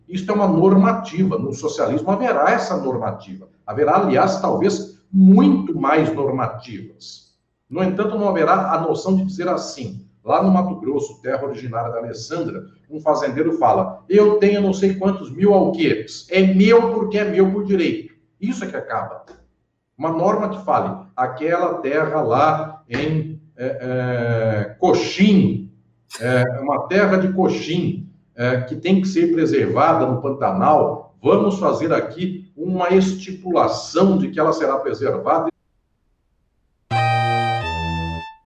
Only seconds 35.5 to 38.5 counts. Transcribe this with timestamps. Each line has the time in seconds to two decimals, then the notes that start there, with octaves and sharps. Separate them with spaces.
36.91 A#2 D#5 G5
37.63 E2 A5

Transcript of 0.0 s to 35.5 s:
Isso é uma normativa. No socialismo haverá essa normativa. Haverá, aliás, talvez muito mais normativas. No entanto, não haverá a noção de dizer assim. Lá no Mato Grosso, terra originária da Alessandra, um fazendeiro fala: Eu tenho não sei quantos mil alqueires. É meu porque é meu por direito. Isso é que acaba. Uma norma que fale: aquela terra lá em é, é, Coxim, é, uma terra de Coxim, é, que tem que ser preservada no Pantanal, vamos fazer aqui uma estipulação de que ela será preservada.